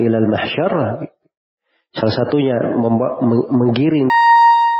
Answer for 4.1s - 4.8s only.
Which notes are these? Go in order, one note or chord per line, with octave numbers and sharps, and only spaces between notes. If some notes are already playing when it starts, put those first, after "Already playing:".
Already playing: A#5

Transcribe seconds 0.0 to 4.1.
ilal mahsyar. Salah satunya menggiring